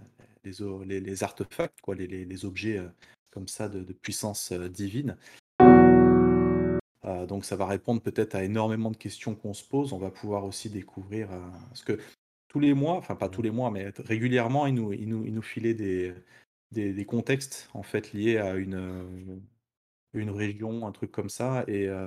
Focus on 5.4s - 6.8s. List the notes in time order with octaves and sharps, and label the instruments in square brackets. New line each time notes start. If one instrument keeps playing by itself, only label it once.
[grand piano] E2 B2 F#3 F#4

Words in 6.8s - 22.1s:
Euh, donc ça va répondre peut-être à énormément de questions qu'on se pose. On va pouvoir aussi découvrir euh, ce que tous les mois, enfin pas tous les mois, mais régulièrement, il nous, il nous, il nous filait des, des, contextes en fait liés à une, une région, un truc comme ça, et